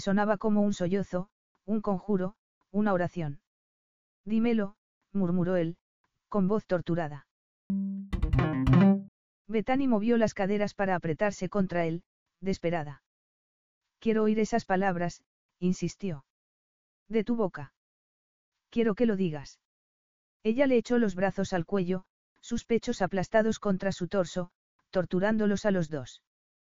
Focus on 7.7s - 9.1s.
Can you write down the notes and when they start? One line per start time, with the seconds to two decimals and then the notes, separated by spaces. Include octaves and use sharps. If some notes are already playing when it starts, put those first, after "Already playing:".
Already playing: G3
8.13 F3
8.22 D#3
8.33 C3
8.39 F3
8.43 D#3
8.53 C3
8.67 C3
8.73 F3
8.80 G3